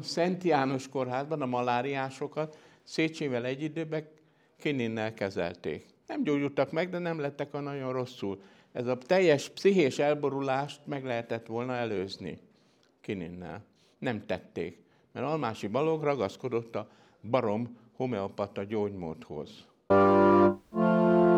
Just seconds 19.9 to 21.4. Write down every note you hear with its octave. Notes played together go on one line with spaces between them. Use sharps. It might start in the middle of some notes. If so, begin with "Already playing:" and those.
Already playing: G2 G3 F4 D5
F3 A3 F4